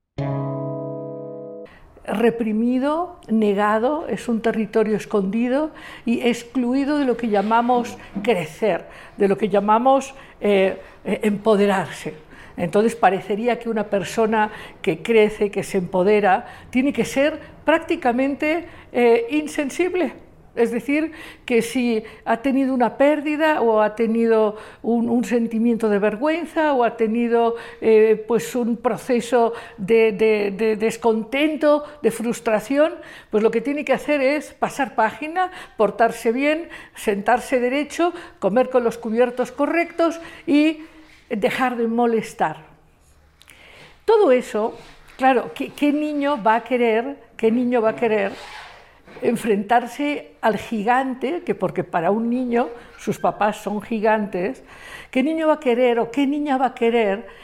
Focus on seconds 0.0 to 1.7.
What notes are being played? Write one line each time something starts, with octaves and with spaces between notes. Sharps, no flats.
C#3 E3 G#3 D#4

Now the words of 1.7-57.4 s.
reprimido, negado, es un territorio escondido y excluido de lo que llamamos crecer, de lo que llamamos eh, empoderarse. Entonces parecería que una persona que crece, que se empodera, tiene que ser prácticamente insensible, es decir, que si ha tenido una pérdida o ha tenido un, sentimiento de vergüenza o ha tenido eh, pues un proceso de, de, descontento, de frustración, pues lo que tiene que hacer es pasar página, portarse bien, sentarse derecho, comer con los cubiertos correctos y dejar de molestar. Todo eso, claro, qué niño va a querer? ¿Qué niño va a querer? Enfrentarse al gigante, que porque para un niño sus papás son gigantes, ¿qué niño va a querer o qué niña va a querer